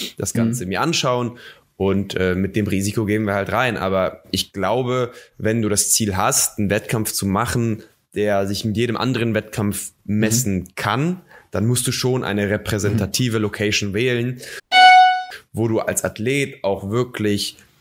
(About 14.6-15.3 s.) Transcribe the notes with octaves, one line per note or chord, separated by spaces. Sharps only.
F#5